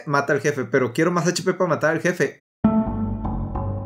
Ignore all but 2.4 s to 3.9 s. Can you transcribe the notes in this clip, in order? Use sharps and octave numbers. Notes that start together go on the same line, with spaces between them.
A3
G1
F#1
G1